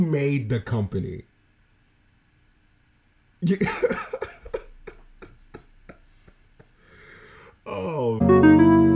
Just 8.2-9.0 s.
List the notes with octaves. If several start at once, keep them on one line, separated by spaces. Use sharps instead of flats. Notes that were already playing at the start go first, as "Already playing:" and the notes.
Already playing: F2 C#3 F#3 A#3
F#4
D#4
E4